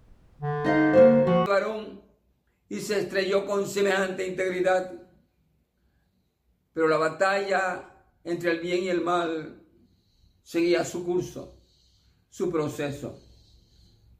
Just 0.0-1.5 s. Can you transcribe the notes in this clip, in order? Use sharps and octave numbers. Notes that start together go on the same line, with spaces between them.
D3
D#4 D#5 F5
A#3 F#4 C5
F3 F#4